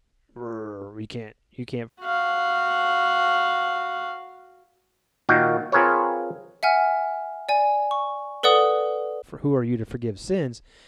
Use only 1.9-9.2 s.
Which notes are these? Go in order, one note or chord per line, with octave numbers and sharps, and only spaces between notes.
F#4 F5
A#2 D#3 F#4 F5 G5
C4 F4 G#4 A#4 B4 C#5
E5 F#5 G#5 F6
D5 G#5
C#6
A4 B4 D5 F#5 D#6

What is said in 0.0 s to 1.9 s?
"Brr, "You can't, you can't.